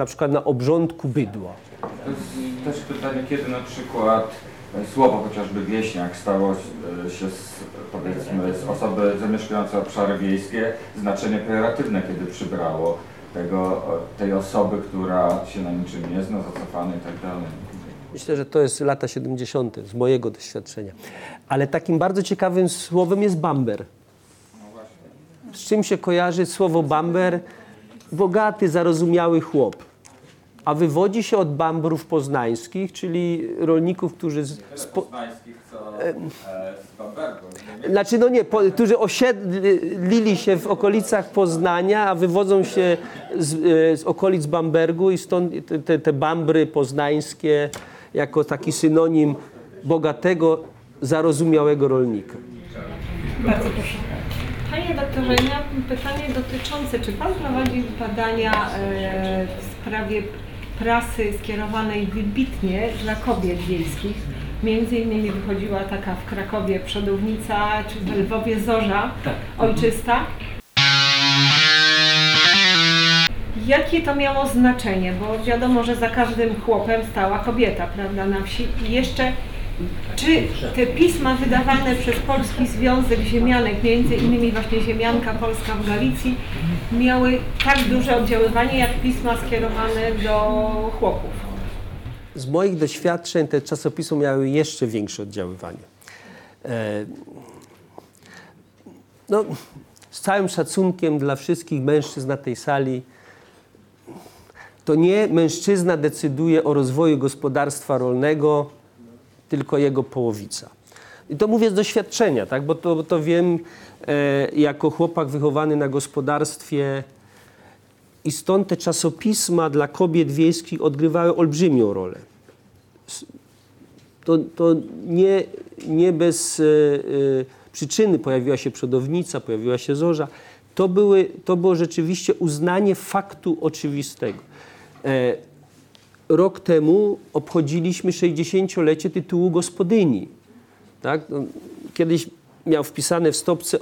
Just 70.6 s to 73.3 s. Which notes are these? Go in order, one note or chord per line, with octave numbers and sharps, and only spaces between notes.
C#3
D3
D#3
D#3
F3
G3
F#3
E3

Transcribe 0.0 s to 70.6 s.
na przykład na obrządku bydła. To jest też pytanie, kiedy na przykład e, słowo chociażby wieśniak stało e, się z, powiedzmy z osoby zamieszkującej obszary wiejskie znaczenie pejoratywne, kiedy przybrało tego, tej osoby, która się na niczym nie zna, zacofany i tak dalej. Myślę, że to jest lata 70. z mojego doświadczenia. Ale takim bardzo ciekawym słowem jest bamber. Z czym się kojarzy słowo bamber? Bogaty, zarozumiały chłop. A wywodzi się od bambrów poznańskich, czyli rolników, którzy... Z, spo... Poznańskich, co e, z Bambergu. Znaczy, no nie, po, którzy osiedlili się w okolicach Poznania, a wywodzą się z, e, z okolic Bambergu i stąd te, te bambry poznańskie jako taki synonim bogatego, zarozumiałego rolnika. Bardzo proszę. Panie doktorze, ja mam pytanie dotyczące, czy Pan prowadzi badania e, w sprawie prasy skierowanej wybitnie dla kobiet wiejskich? Między innymi wychodziła taka w Krakowie przodownica, czy w Lwowie Zorza ojczysta.